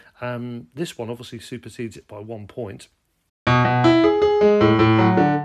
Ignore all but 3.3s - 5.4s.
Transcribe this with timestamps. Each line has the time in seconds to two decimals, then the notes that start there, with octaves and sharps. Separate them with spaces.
3.47 B2
3.65 B2
3.84 E4
4.04 G#4
4.22 G#4
4.41 G#3
4.61 A2
4.79 A2
4.99 F#3
5.17 D3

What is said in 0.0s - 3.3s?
Um, this one obviously supersedes it by one point.